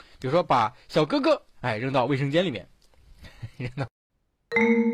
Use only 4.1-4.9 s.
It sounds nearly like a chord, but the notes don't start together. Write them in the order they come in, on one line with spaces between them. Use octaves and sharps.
A#4 A3 A#3